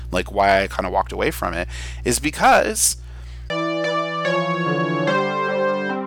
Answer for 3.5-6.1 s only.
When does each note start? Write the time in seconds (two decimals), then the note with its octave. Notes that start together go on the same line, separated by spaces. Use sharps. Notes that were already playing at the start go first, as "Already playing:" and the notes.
Already playing: E3 D5
3.84 E3 D5
4.25 F3 C#5
4.66 D3
5.07 G3 C5
5.48 G3
5.89 C4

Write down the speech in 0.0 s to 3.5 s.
Like why I kind of walked away from it is because